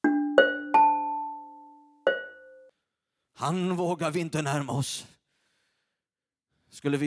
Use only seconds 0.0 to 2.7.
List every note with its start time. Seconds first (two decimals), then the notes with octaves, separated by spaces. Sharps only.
0.04 D4
0.38 C5
0.74 A5
2.07 C5